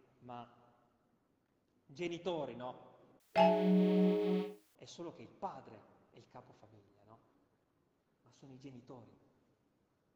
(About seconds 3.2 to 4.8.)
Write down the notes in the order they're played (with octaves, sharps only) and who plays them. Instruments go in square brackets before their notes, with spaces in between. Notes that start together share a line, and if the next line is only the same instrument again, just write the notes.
[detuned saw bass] F#3 [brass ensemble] D#4 G#4 [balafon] E5 G#5 A5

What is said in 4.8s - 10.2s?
È solo che il padre è il capofamiglia, no? Ma sono i genitori.